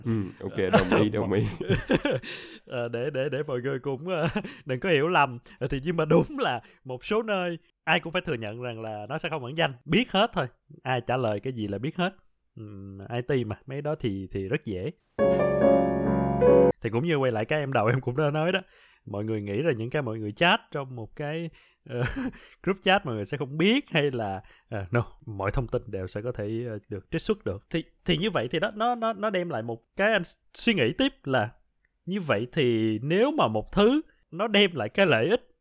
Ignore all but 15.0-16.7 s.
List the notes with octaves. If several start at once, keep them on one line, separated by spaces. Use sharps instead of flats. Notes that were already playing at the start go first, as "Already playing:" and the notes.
C#2 C#3 F#3 C#5
D5
C#2 C#3 F#3 C#5
C#2 C#3 F#3
B4
C#3 F#3 C#5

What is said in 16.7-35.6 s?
Thì cũng như quay lại cái em đầu em cũng đã nói đó mọi người nghĩ là những cái mọi người chat trong một cái uh, group chat mọi người sẽ không biết hay là uh, no mọi thông tin đều sẽ có thể uh, được trích xuất được. Thì thì như vậy thì đó nó nó nó đem lại một cái anh suy nghĩ tiếp là như vậy thì nếu mà một thứ nó đem lại cái lợi ích